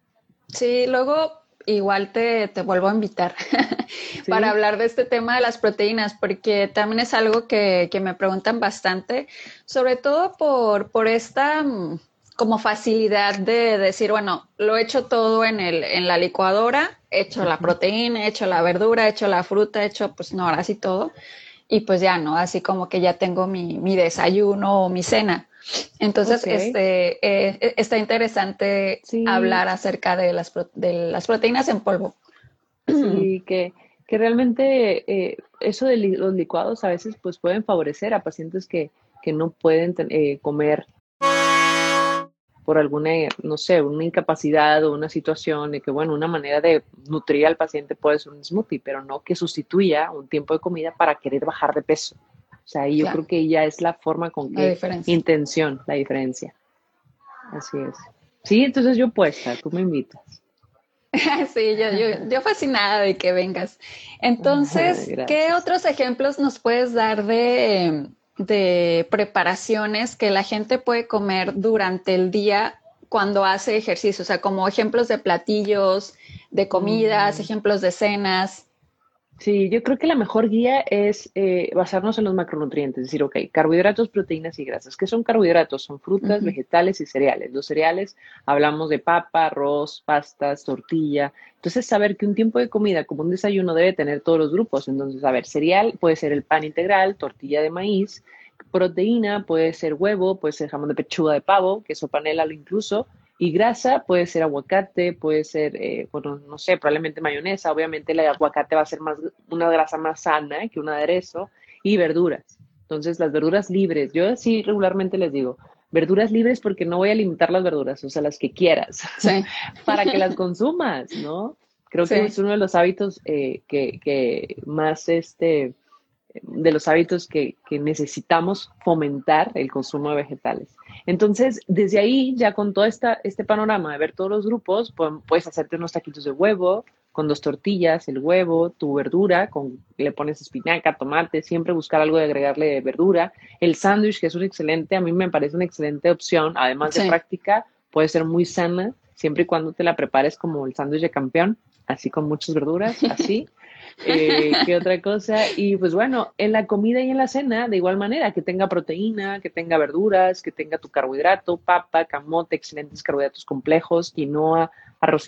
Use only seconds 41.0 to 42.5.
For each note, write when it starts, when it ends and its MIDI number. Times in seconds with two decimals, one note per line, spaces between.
41.23 42.20 52
41.23 42.20 61
41.23 42.20 73